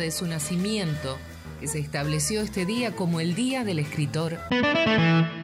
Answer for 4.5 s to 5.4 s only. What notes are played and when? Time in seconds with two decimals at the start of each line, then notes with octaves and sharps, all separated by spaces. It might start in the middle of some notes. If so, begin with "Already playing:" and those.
4.52 B3
4.63 D4
4.75 E4
4.86 A3
4.98 E3